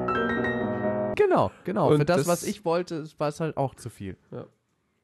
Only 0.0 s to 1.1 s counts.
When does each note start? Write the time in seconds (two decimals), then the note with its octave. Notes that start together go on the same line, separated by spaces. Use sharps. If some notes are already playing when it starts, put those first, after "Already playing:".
Already playing: B1 B2
0.08 E6
0.15 A#3 G6
0.29 A#6
0.37 B2
0.44 A#6
0.61 G#2
0.83 G#2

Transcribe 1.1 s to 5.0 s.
Genau, genau. Und Für das, das- was ich wollte, war es halt auch zu viel.